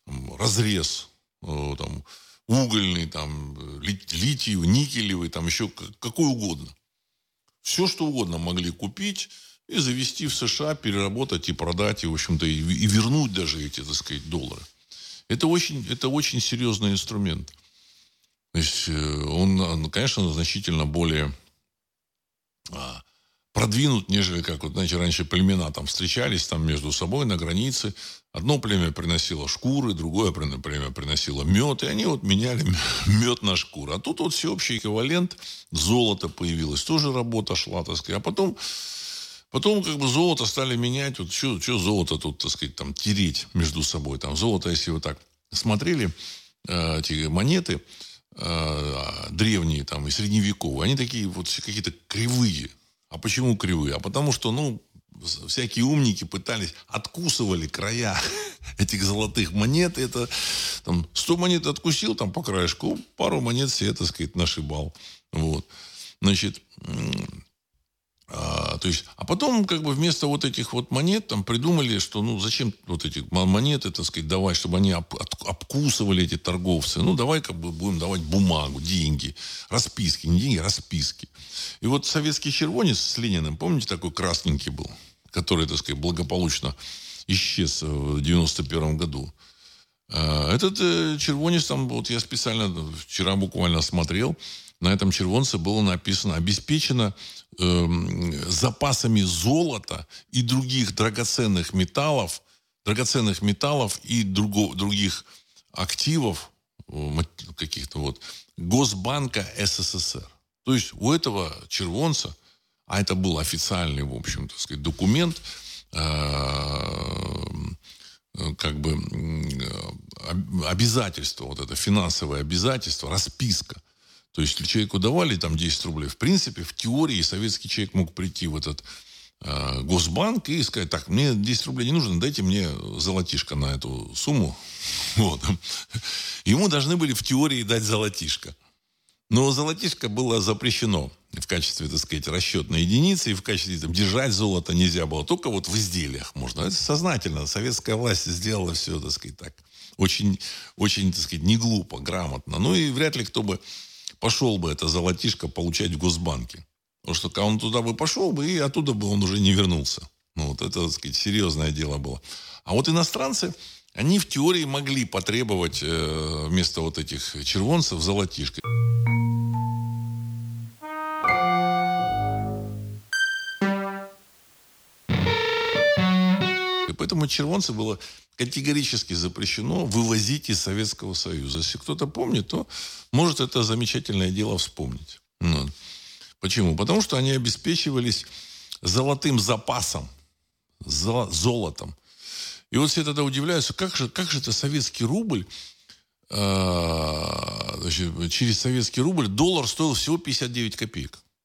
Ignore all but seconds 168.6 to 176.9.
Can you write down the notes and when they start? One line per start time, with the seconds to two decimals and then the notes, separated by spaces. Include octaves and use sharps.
168.64 A#2
169.07 A#3
169.54 A5
170.83 D#4
171.24 F3 F#5 D6 C7
172.05 G#1
173.13 G6
173.62 G3
175.10 C2 F#2
175.26 A4 A#4
175.76 D5
175.98 F#3
176.42 F#4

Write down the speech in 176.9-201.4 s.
И поэтому червонцы было категорически запрещено вывозить из Советского Союза. Если кто-то помнит, то может это замечательное дело вспомнить. Ну, почему? Потому что они обеспечивались золотым запасом, золотом. И вот все тогда удивляются, как же, как же это советский рубль, э, значит, через советский рубль доллар стоил всего 59 копеек.